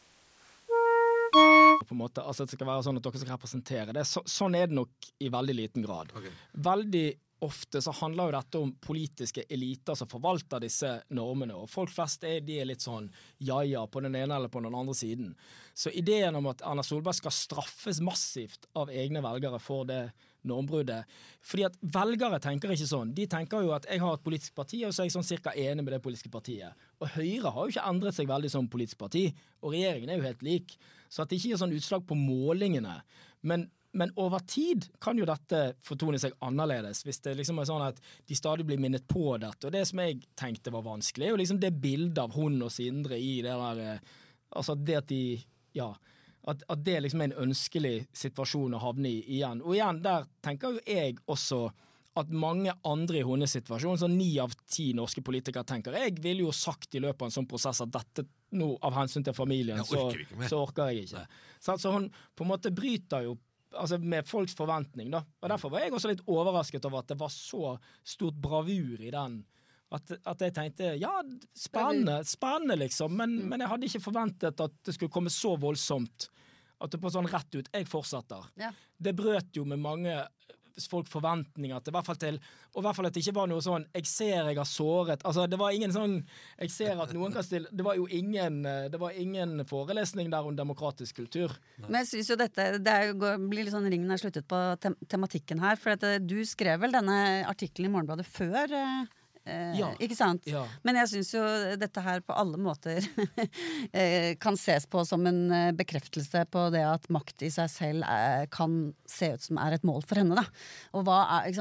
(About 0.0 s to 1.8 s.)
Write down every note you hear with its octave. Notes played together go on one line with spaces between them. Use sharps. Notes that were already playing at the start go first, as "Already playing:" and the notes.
A#4
D#4 C#6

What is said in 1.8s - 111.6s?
og på en måte, altså Det skal være sånn at dere skal representere det. Så, sånn er det nok i veldig liten grad. Okay. Veldig ofte så handler jo dette om politiske eliter som forvalter disse normene. Og folk flest er, de er litt sånn ja-ja på den ene eller på den andre siden. Så ideen om at Erna Solberg skal straffes massivt av egne velgere for det normbruddet Fordi at velgere tenker ikke sånn. De tenker jo at jeg har et politisk parti, og så er jeg sånn cirka enig med det politiske partiet. Og Høyre har jo ikke endret seg veldig som politisk parti, og regjeringen er jo helt lik. Så at det ikke gir sånn utslag på målingene. Men men over tid kan jo dette fortone seg annerledes, hvis det liksom er sånn at de stadig blir minnet på dette. Og det som jeg tenkte var vanskelig, er jo liksom det bildet av hun og Sindre i det der eh, Altså det at de Ja. At, at det liksom er en ønskelig situasjon å havne i igjen. Og igjen, der tenker jo jeg også at mange andre i hennes situasjon, så ni av ti norske politikere tenker Jeg ville jo sagt i løpet av en sånn prosess at dette nå, av hensyn til familien, så, så, orker jeg ikke. Så, så hun på en måte bryter jo altså med folks forventning. da. Og Derfor var jeg også litt overrasket over at det var så stort bravur i den. At, at jeg tenkte ja, spennende, spennende liksom, men, men, jeg hadde ikke forventet at det skulle komme så voldsomt. At det på sånn rett ut Jeg fortsetter. Ja. Det brøt jo med mange folk forventninger til, i hvert fall til Og i hvert fall at det ikke var noe sånn 'jeg ser jeg har såret'. Altså, det var ingen sånn 'jeg ser at noen kan stille' Det var jo ingen, eh, det var ingen forelesning der om demokratisk kultur. Men jeg syns jo dette det blir litt sånn ringen er sluttet på tem tematikken her. For eh, du skrev vel denne artikkelen i Morgenbladet før eh, Eh, ja. Ikke sant? Ja. Men jeg syns jo dette her på alle måter eh, kan ses på som en eh, bekreftelse på det at makt i seg selv er, kan se ut som er et mål for henne, da. Og er?